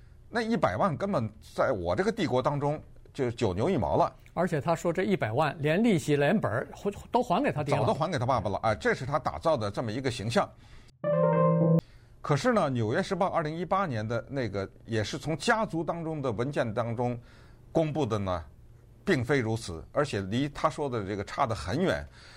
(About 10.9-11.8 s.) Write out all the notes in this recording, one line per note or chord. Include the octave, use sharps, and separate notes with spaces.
E3 D5
C5
A#4
E3 C5
E3